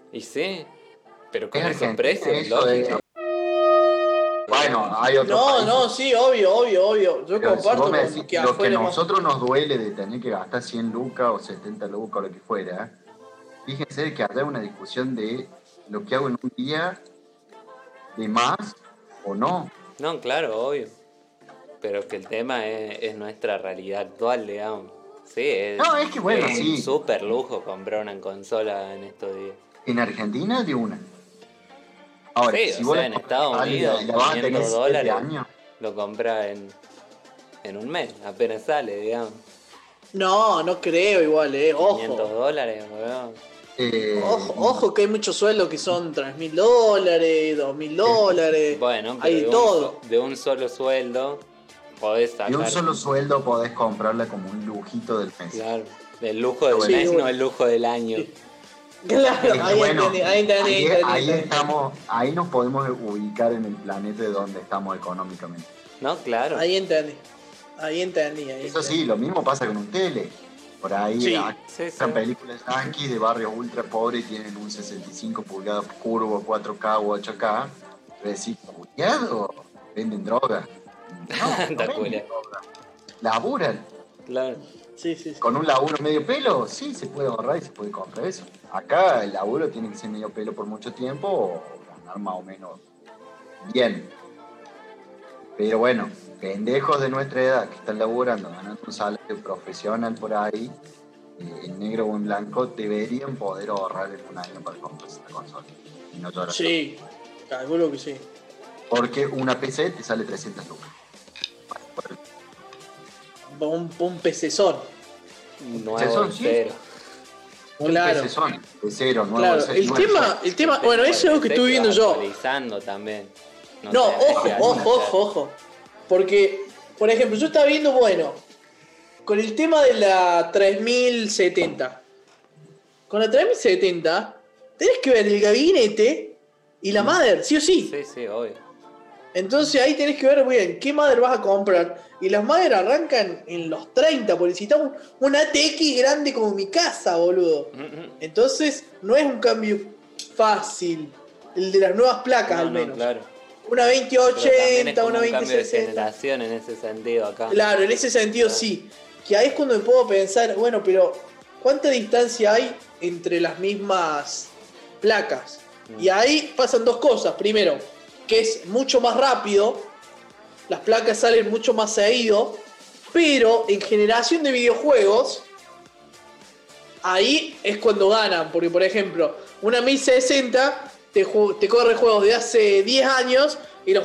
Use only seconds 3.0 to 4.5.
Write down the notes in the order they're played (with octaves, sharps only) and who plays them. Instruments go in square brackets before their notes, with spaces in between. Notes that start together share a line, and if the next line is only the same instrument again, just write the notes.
[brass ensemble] F4 D#5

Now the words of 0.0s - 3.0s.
Y sí, pero con Es esos Argentina precios, lógico.